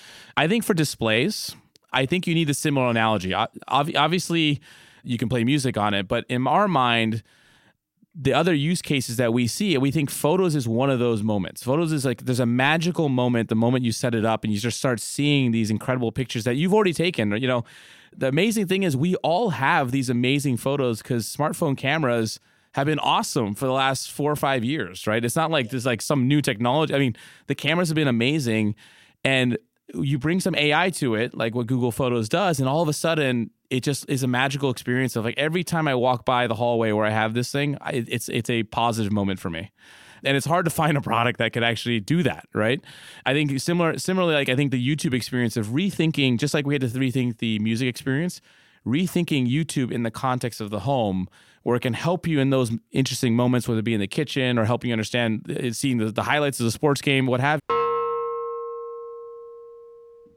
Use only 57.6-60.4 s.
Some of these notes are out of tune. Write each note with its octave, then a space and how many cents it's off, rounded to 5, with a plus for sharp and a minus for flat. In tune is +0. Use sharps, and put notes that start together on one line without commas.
A#4 +5 C6 +45 E6 -10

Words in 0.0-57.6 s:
I think for displays, I think you need a similar analogy. Obviously, you can play music on it, but in our mind, the other use cases that we see, we think photos is one of those moments. Photos is like there's a magical moment the moment you set it up and you just start seeing these incredible pictures that you've already taken. You know, the amazing thing is we all have these amazing photos because smartphone cameras have been awesome for the last four or five years, right? It's not like there's like some new technology. I mean, the cameras have been amazing and you bring some AI to it, like what Google Photos does, and all of a sudden it just is a magical experience of like every time I walk by the hallway where I have this thing, I, it's it's a positive moment for me. And it's hard to find a product that could actually do that, right? I think similar similarly like I think the YouTube experience of rethinking just like we had to rethink the music experience, rethinking YouTube in the context of the home where it can help you in those interesting moments, whether it be in the kitchen or helping you understand uh, seeing the, the highlights of the sports game, what have